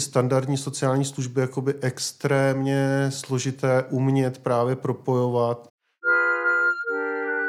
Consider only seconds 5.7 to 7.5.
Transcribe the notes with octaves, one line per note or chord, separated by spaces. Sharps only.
F4 G#4 B4 F6
F6
D4 G4 A#4 F6
F#6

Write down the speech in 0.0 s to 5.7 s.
standardní sociální služby jakoby extrémně složité umět právě propojovat,